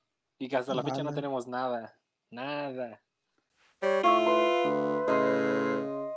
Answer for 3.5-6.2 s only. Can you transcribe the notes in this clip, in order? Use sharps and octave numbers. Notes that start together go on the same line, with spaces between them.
G3 C#5
A2 F4 E5 F5 C#6
B4 C6
D2
A2 C#3 D#5 C6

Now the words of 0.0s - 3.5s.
Y que hasta la fecha no tenemos nada, nada.